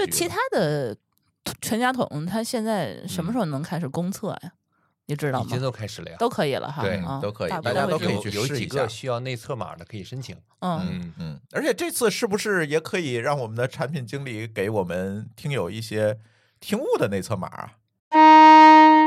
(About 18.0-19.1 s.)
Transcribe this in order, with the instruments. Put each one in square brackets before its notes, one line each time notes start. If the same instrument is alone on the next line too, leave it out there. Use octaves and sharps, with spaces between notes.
[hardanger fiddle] D#4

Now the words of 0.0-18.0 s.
就其他的全家桶，它现在什么时候能开始公测呀？你知道吗已经？都开始了呀。都可以了哈，对啊都可以大大家都可以去有有几试一下个需要内测码的可以申请。嗯，嗯，嗯，而且这次是不是也可以让我们的产品经理给我们听友一些听物的内测码啊？